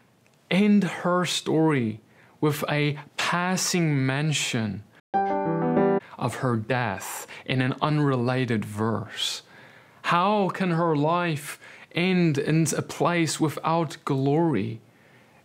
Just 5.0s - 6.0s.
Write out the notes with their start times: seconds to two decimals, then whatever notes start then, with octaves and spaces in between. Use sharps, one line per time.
5.14 G3 G5
5.30 D4
5.45 E3
5.62 B3
5.77 G3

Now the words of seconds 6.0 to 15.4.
of her death in an unrelated verse? How can her life end in a place without glory,